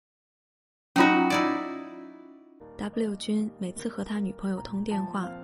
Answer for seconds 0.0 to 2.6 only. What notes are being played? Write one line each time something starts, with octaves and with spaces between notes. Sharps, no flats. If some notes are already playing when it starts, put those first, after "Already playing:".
F#3 C#4 D#4 F4 F#4
D#4 E4 D5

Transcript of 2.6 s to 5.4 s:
W 君每次和他女朋友通电话，